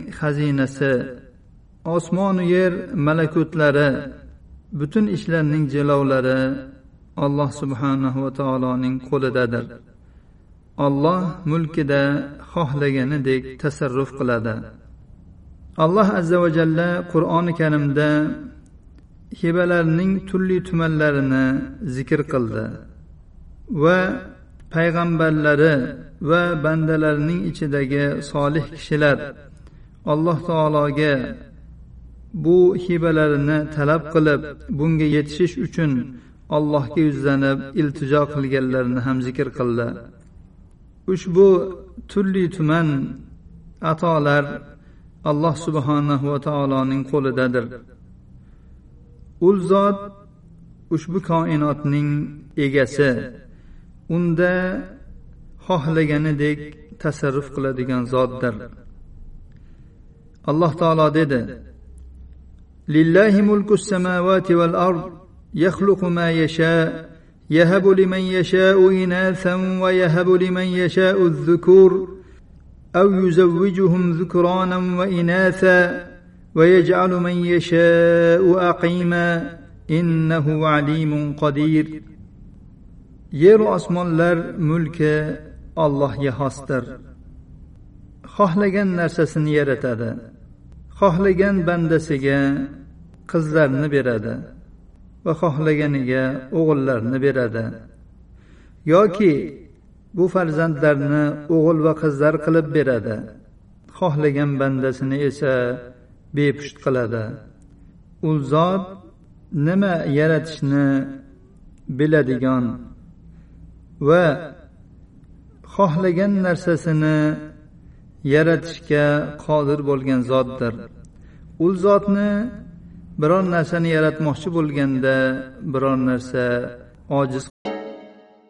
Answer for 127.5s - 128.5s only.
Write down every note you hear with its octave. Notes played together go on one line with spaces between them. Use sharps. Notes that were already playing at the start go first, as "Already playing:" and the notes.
G#3 A3 C#4 D#4 F#4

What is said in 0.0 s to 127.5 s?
xazinasi osmonu yer malakutlari butun ishlarning jilovlari alloh subhanahu va taoloning qo'lidadir. Olloh mulkida xohlaganidek tasarruf qiladi. Alloh azza va jalla qur'oni karimda hibalarning turli tumanlarini zikr qildi va payg'ambarlari va bandalarining ichidagi solih kishilar alloh taologa bu hibalarini talab qilib bunga yetishish uchun allohga yuzlanib iltijo qilganlarini ham zikr qildi. Ushbu turli tuman atolar alloh subhanahu va taoloning qo'lidadir. U zot ushbu koinotning egasi. Unda xohlaganidek tasarruf qiladigan zotdir. Alloh taolo dedi lillahi mulku samavati val ard yakhluqu ma yasha. يهب لمن يشاء إناثا ويهب لمن يشاء الذكور أو يزوجهم ذكرانا وإناثا ويجعل من يشاء أقيما إنه عليم قدير yeru osmonlar mulki allohga xosdir xohlagan narsasini yaratadi xohlagan bandasiga qizlarni beradi Va xohlaganiga o'g'illarni beradi. Yoki bu farzandlarni o'g'il va qizlar qilib beradi. Xohlagan bandasini esa bepusht qiladi. U zot nima yaratishni biladigan va xohlagan narsasini yaratishga qodir bo'lgan zotdir. U zotni biror narsani yaratmoqchi bo'lganda biror narsa ojiz